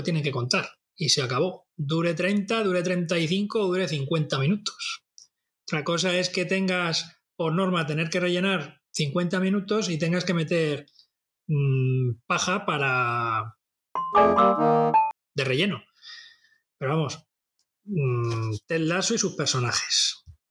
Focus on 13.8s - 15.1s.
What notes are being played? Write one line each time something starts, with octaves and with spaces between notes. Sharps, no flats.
C6
F2 A3 G#4 D5 G#5 D6
G3 A#3 C6 D6 E6
D#3 A#3 D#4
A5